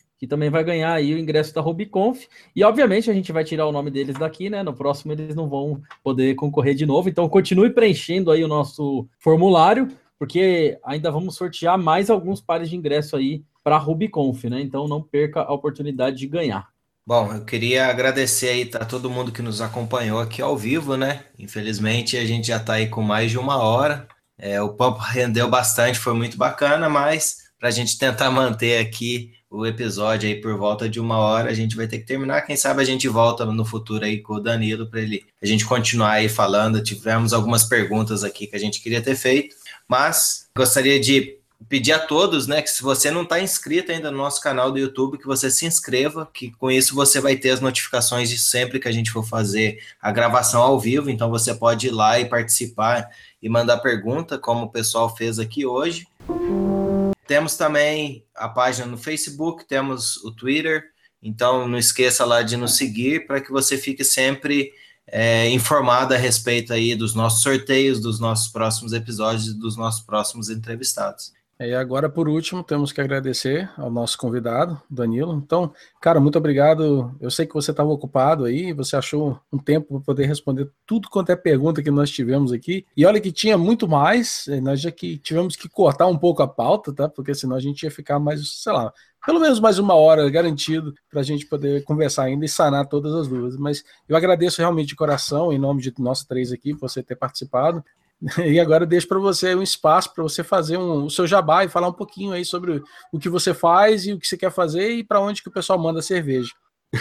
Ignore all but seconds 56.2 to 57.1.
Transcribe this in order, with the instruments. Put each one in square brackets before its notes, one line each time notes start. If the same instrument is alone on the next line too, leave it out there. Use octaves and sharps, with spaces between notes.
[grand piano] F4
G3
G3
G3